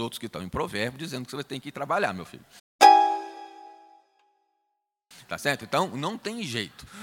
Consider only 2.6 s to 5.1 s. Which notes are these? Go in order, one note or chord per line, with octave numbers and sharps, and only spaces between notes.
E4 G4 G#5